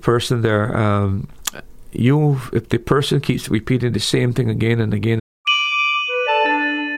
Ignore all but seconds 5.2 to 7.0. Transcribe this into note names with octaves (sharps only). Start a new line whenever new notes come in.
D6 D#7 F#7
B4
A4 D5 A5
D4 A6